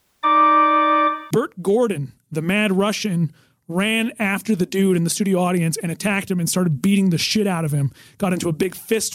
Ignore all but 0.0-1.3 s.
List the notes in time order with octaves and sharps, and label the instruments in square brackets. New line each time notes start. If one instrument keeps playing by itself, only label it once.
[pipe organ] D#4 D5 D6